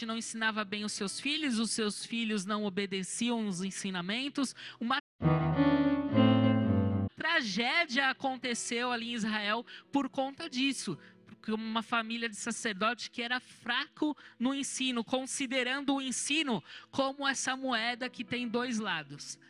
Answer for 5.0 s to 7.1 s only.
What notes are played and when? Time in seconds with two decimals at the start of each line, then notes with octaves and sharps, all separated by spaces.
5.21 E2 D#3 E3
5.54 C#4 D4
6.09 A2 C4
6.62 G2